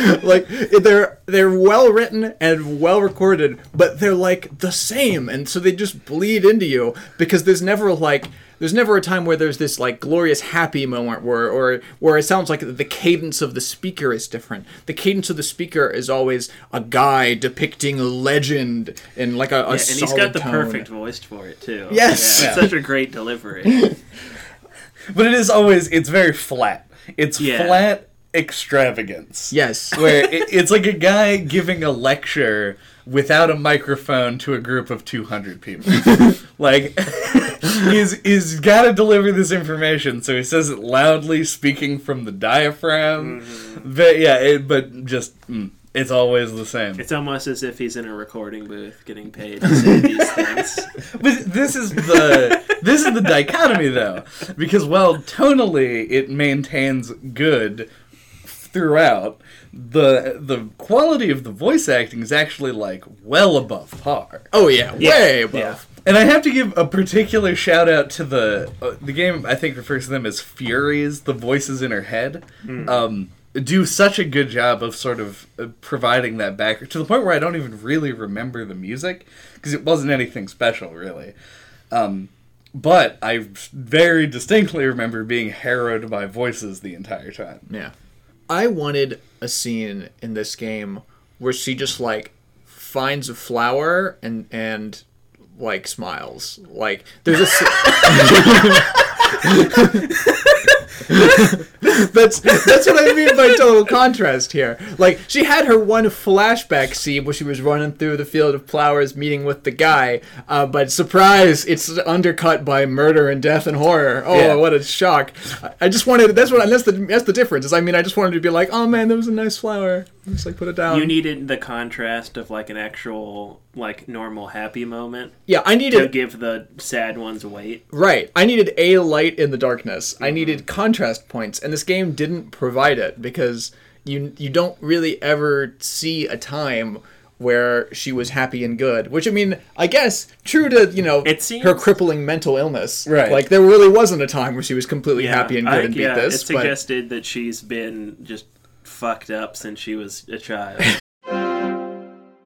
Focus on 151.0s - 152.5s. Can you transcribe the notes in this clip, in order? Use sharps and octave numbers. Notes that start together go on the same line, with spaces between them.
G3 C4 F4 C5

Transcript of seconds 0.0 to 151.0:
like they're they're well written and well recorded, but they're like the same, and so they just bleed into you because there's never like there's never a time where there's this like glorious happy moment where or where it sounds like the cadence of the speaker is different. The cadence of the speaker is always a guy depicting a legend in like a, a Yeah, and solid he's got the tone. perfect voice for it too. Yes. Yeah, it's Yeah. such a great delivery. But it is always it's very flat. It's flat extravagance. Yes. Where it, it's like a guy giving a lecture without a microphone to a group of 200 people. like he's he's got to deliver this information, so he says it loudly, speaking from the diaphragm. Mm-hmm. But yeah, it, but just mm, it's always the same. It's almost as if he's in a recording booth getting paid to say these things. But this is the this is the dichotomy though, because while tonally it maintains good throughout, the the quality of the voice acting is actually like well above par. Oh yeah, Yeah, way above. yeah. And I have to give a particular shout out to the uh, the game. I think refers to them as Furies. The voices in her head um, do such a good job of sort of uh, providing that back to the point where I don't even really remember the music because it wasn't anything special really. Um, but I very distinctly remember being harrowed by voices the entire time. Yeah. I wanted a scene in this game where she just like finds a flower and and like smiles. Like there's a That's that's what I mean by total contrast here. Like she had her one flashback scene where she was running through the field of flowers, meeting with the guy. Uh, but surprise, it's undercut by murder and death and horror. Oh, Yeah. what a shock! I- just wanted that's what that's the that's the difference. Is I mean I just wanted to be like, oh man, that was a nice flower. Just like put it down. You needed the contrast of like an actual like normal happy moment yeah, I needed to give the sad ones weight. Right. I needed a light in the darkness. I Mm-hmm. needed contrast points, and this game didn't provide it because you you don't really ever see a time where she was happy and good. Which I mean, I guess true to you know It seems- her crippling mental illness. Right. Like there really wasn't a time where she was completely happy and good I- and beat yeah, this. It but suggested that she's been just fucked up since she was a child.